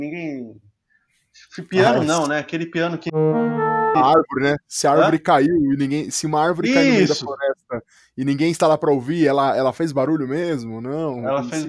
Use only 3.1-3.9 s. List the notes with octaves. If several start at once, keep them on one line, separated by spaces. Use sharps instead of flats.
D#3
A#3
A4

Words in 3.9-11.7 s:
A árvore, né? Se a árvore Hã? caiu e ninguém. Se uma árvore caiu no meio da floresta e ninguém está lá para ouvir, ela, ela fez barulho mesmo? Não. Ela fez sim.